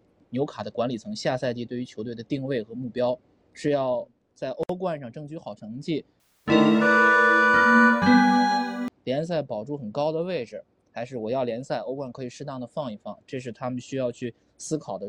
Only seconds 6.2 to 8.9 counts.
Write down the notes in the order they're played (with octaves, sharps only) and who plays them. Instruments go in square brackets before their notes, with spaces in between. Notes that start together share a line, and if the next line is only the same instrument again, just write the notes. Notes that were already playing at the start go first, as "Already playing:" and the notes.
[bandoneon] D3 D#3 [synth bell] A3 E4 A#4
[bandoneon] B4 D5
[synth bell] A#3
[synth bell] G3 B3 [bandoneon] G#5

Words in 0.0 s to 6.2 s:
纽卡的管理层下赛季对于球队的定位和目标，是要在欧冠上争取好成绩，